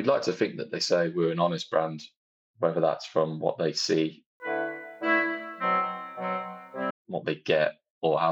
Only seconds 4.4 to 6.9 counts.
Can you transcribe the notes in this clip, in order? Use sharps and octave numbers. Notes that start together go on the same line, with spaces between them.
D3 A3 E4 B4
D3 A3 E4 B4
B2 F#3 C4
B2 F#3 C4
C3 G3 C4 E4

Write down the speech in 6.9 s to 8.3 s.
what they get, or how